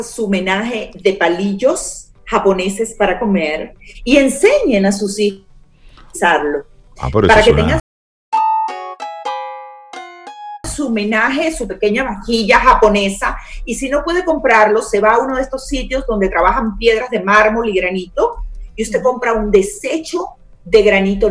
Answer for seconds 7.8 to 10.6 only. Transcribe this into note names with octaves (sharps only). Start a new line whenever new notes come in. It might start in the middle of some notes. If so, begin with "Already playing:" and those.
A5 A#5 C#6 D#6
F#4 G#4 C#5
E5 G#5
C5 G#5 B5 D6
F4 F#5
G#5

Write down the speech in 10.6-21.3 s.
su homenaje, su pequeña vajilla japonesa. Y si no puede comprarlo, se va a uno de estos sitios donde trabajan piedras de mármol y granito y usted compra un desecho de granito